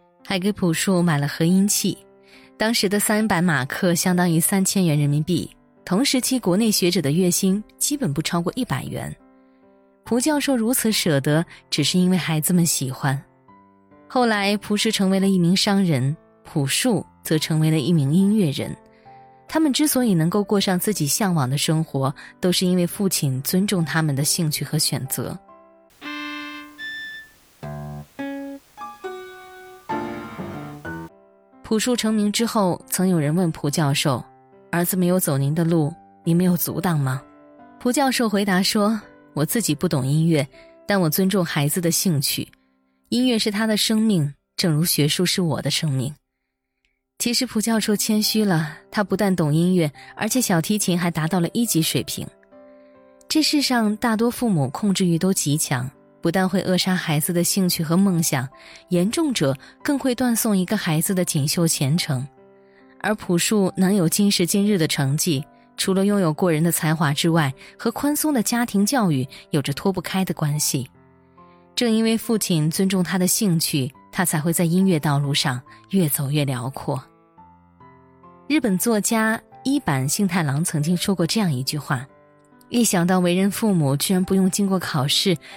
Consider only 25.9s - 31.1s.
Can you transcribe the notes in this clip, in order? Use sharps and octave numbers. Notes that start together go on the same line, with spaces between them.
D4 C5
A6
D2
C#4
G#5 D6
F#4
G#1 D2 A#2 D4 F4 A5
G1
D3
E2 F#6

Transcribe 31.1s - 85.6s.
朴树成名之后，曾有人问蒲教授，儿子没有走您的路，您没有阻挡吗？蒲教授回答说，我自己不懂音乐，但我尊重孩子的兴趣。音乐是他的生命。正如学术是我的生命。其实朴教授谦虚了他不但懂音乐而且小提琴还达到了一级水平。这世上大多父母控制欲都极强不但会扼杀孩子的兴趣和梦想严重者更会断送一个孩子的锦绣前程。而朴树能有今时今日的成绩除了拥有过人的才华之外和宽松的家庭教育有着脱不开的关系。正因为父亲尊重他的兴趣他才会在音乐道路上越走越辽阔。日本作家伊坂幸太郎曾经说过这样一句话一想到为人父母居然不用经过考试